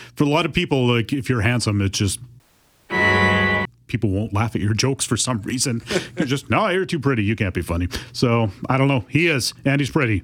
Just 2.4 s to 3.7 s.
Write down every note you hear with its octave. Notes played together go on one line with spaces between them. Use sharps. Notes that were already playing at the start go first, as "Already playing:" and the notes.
D2 G2 F#3 G#3 B5